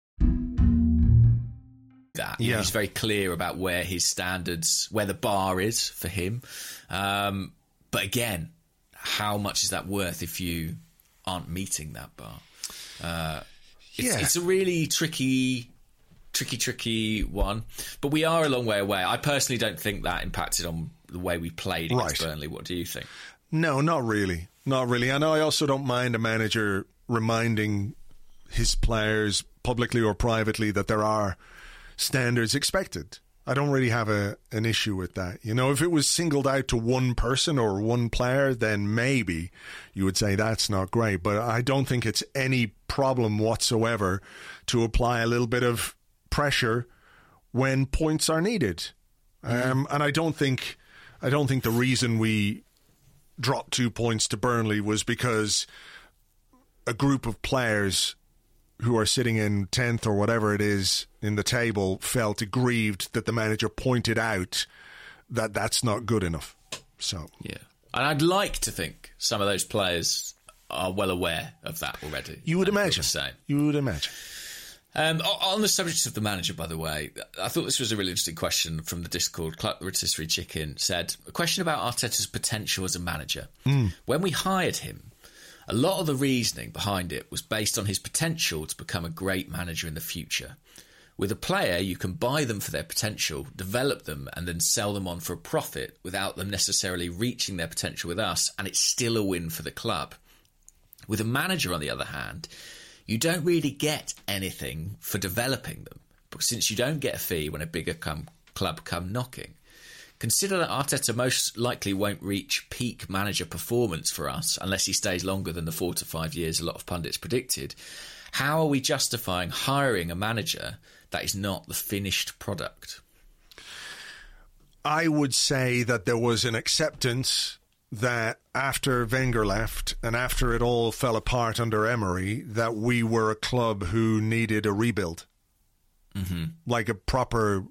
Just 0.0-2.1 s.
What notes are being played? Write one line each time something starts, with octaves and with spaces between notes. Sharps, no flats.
B3 E4
D#2 F3
D2 A#2
C4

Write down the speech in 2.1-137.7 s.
that. Yeah. He's very clear about where his standards, where the bar is for him. Um, but again, how much is that worth if you aren't meeting that bar? Uh, it's, Yeah. it's a really tricky, tricky, tricky one. But we are a long way away. I personally don't think that impacted on the way we played against Right. Burnley. What do you think? No, not really. Not really. I know I also don't mind a manager reminding his players publicly or privately that there are standards expected. I don't really have a an issue with that. You know, if it was singled out to one person or one player, then maybe you would say that's not great. But I don't think it's any problem whatsoever to apply a little bit of pressure when points are needed. Um, and I don't think I don't think the reason we dropped two points to Burnley was because a group of players who are sitting in 10th or whatever it is in the table felt aggrieved that the manager pointed out that that's not good enough. So, Yeah. And I'd like to think some of those players are well aware of that already. you would imagine. Same. You would imagine. Um, on the subject of the manager, by the way, I thought this was a really interesting question from the Discord. Clark the Rotisserie Chicken said, A question about Arteta's potential as a manager. When we hired him, a lot of the reasoning behind it was based on his potential to become a great manager in the future. With a player, you can buy them for their potential, develop them, and then sell them on for a profit without them necessarily reaching their potential with us, and it's still a win for the club. With a manager, on the other hand, you don't really get anything for developing them, since you don't get a fee when a bigger come, club come knocking, consider that Arteta most likely won't reach peak manager performance for us unless he stays longer than the four to five years a lot of pundits predicted. How are we justifying hiring a manager that is not the finished product? I would say that there was an acceptance that after Wenger left and after it all fell apart under Emery, that we were a club who needed a rebuild, mm-hmm. like a proper